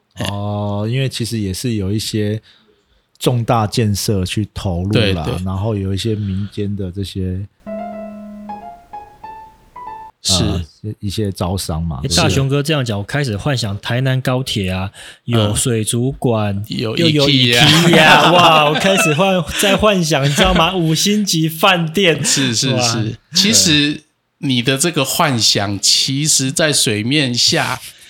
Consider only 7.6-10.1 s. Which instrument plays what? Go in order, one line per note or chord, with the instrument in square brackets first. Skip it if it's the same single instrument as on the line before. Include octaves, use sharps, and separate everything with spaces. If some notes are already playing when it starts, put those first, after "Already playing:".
[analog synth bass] G#3 [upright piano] E5
[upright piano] F5
E5
G#5
F5
G#5
A5
B5
A5